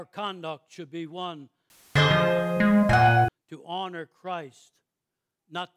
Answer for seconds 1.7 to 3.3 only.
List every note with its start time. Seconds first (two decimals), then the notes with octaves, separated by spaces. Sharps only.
1.95 D3 G#4 C5 D#5
2.11 F3
2.60 G#3
2.89 A#2 F#5 G#5